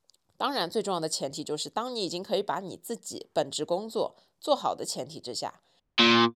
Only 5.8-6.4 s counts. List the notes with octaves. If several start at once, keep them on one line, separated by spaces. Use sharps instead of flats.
A#2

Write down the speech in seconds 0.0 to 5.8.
当然，最重要的前提就是，当你已经可以把你自己本职工作做好的前提之下，